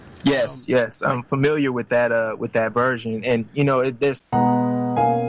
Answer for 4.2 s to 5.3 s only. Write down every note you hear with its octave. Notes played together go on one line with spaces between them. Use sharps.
B2 G#3 B3 F#5 A#5
B2 A#3 C#4 F5 G#5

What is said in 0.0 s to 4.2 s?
Yes, yes, I'm familiar with that uh with that version, and you know, it, there's